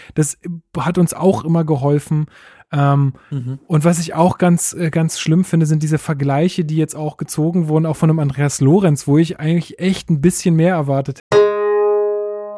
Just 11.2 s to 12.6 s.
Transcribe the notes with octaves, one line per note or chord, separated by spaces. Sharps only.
G#3